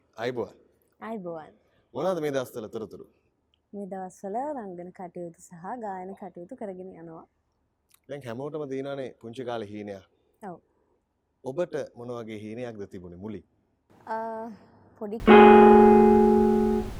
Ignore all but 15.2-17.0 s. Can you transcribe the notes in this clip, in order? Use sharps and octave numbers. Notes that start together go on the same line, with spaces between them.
A3 F#4 G#4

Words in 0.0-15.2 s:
අයිබෝවන්. අයිබෝවන් මොනවද මේ දවස්වල තොරතුරු? මේ දවස්වල රංගන කටයුතු සහ ගායන කටයුතු කරගෙන යනවා දැන් හැමෝටම තියෙනවානේ පුංචි කාලේ හීනයක්. ඔව් ඔබට මොන වගේ හීනයක්ද තිබුණේ මුලින්? පොඩි